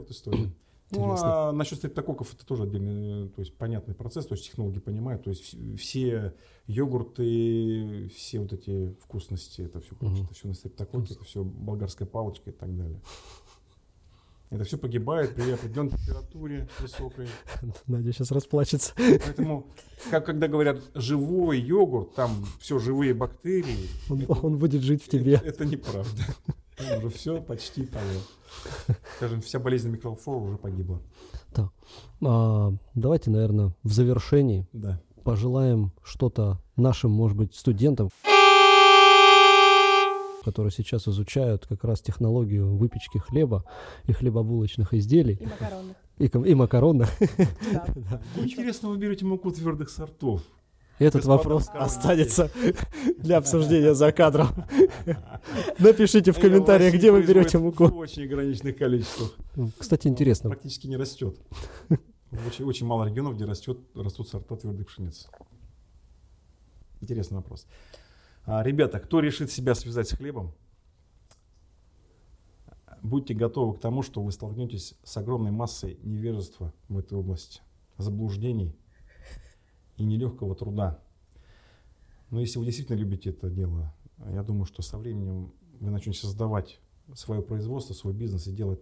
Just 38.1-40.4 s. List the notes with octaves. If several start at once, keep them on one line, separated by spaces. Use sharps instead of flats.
G4 G#4